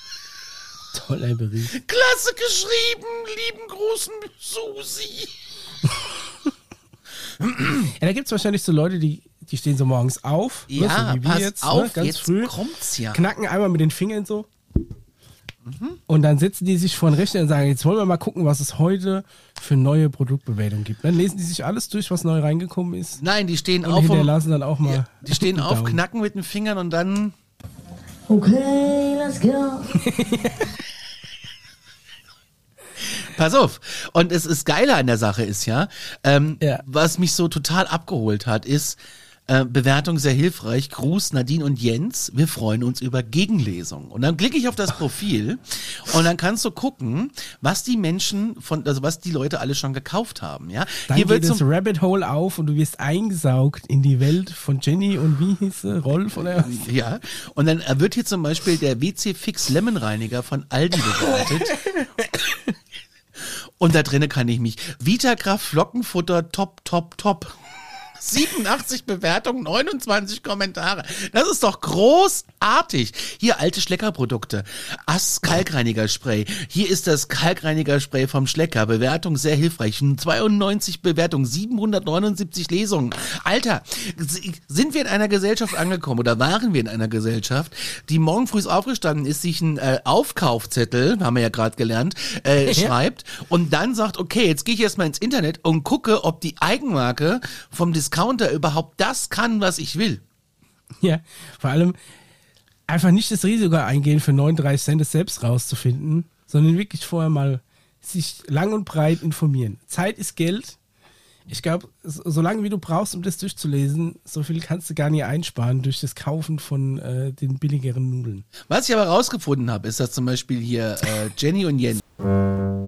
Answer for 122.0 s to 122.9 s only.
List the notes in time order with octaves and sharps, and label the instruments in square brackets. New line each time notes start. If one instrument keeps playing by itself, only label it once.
[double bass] G2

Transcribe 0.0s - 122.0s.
Online-Bericht. Klasse geschrieben, lieben großen Susi. Ja, da gibt es wahrscheinlich so Leute, die, die stehen so morgens auf. ne, Ja, so wie wir pass jetzt, auf, ne, ganz jetzt früh. kommt's ja. Knacken einmal mit den Fingern so. Mhm. Und dann setzen die sich vor den Rechner und sagen, jetzt wollen wir mal gucken, was es heute für neue Produktbewertungen gibt. Dann lesen die sich alles durch, was neu reingekommen ist. Nein, die stehen Und auf und, hinterlassen dann auch mal. die stehen auf, Daumen. knacken mit den Fingern und dann Okay, let's go. Pass auf. Und es ist geiler an der Sache ist ja, ähm, Ja. was mich so total abgeholt hat, ist äh, Bewertung sehr hilfreich. Gruß Nadine und Jens. Wir freuen uns über Gegenlesung. Und dann klicke ich auf das Profil und dann kannst du gucken, was die Menschen von, also was die Leute alle schon gekauft haben. Ja, Dann hier wird geht das Rabbit Hole auf und du wirst eingesaugt in die Welt von Jenny und wie hieß sie? Rolf oder was? Ja, und dann äh, wird hier zum Beispiel der WC Fix Lemon Reiniger von Aldi bewertet. und da drinnen kann ich mich Vitakraft Flockenfutter top, top, top. 87 Bewertungen, 29 Kommentare. Das ist doch großartig. Hier alte Schleckerprodukte. Ass Kalkreinigerspray. Hier ist das Kalkreinigerspray vom Schlecker. Bewertung sehr hilfreich. 92 Bewertungen, 779 Lesungen. Alter, sind wir in einer Gesellschaft angekommen oder waren wir in einer Gesellschaft, die morgen früh aufgestanden ist, sich einen äh, Aufkaufzettel, haben wir ja gerade gelernt, äh, schreibt und dann sagt, okay, jetzt gehe ich erstmal ins Internet und gucke, ob die Eigenmarke vom Discounter überhaupt das kann, was ich will. Ja, vor allem einfach nicht das Risiko eingehen, für 39 Cent es selbst rauszufinden, sondern wirklich vorher mal sich lang und breit informieren. Zeit ist Geld. Ich glaube, so lange wie du brauchst, um das durchzulesen, so viel kannst du gar nicht einsparen durch das Kaufen von äh, den billigeren Nudeln. Was ich aber rausgefunden habe, ist, dass zum Beispiel hier äh, Jenny und Jens.